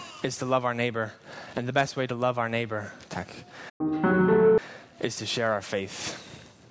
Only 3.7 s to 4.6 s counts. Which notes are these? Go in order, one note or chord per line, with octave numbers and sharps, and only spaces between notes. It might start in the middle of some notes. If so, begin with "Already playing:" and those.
D#3
F#3
A3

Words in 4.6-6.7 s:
is to share our faith.